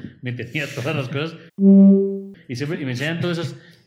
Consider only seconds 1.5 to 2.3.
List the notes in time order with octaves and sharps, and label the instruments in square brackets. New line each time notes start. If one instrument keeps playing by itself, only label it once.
[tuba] G3